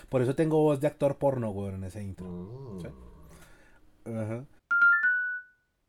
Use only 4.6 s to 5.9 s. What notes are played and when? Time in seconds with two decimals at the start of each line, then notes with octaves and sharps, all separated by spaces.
4.71 F6
4.82 F6
4.92 A6
5.03 F#6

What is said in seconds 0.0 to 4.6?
Por eso tengo voz de actor porno, güey, en ese intro. Mm.